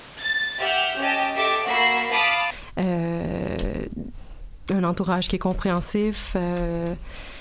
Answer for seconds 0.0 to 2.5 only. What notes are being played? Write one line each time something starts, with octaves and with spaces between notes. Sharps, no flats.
A6
G4 E5 F#5 F6 G6
C#4 G4 D#5 A5
G4 A4 D#5 E5 D6
A#3 F#4 B5 E6 C7
F5 A5 B5 D6 D#6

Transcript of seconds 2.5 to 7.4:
Euh, un entourage qui est compréhensif. euh,